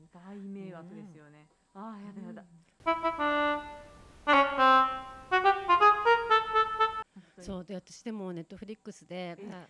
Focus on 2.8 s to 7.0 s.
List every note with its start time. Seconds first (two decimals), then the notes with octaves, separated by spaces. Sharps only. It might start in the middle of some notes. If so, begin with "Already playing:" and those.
2.87 E4
3.03 E4
3.19 D4
4.28 D4
4.34 C#4
4.58 C4
5.32 F#4
5.45 G4
5.69 F4
5.81 G#4
6.06 A#4
6.30 A4
6.55 A4
6.80 A4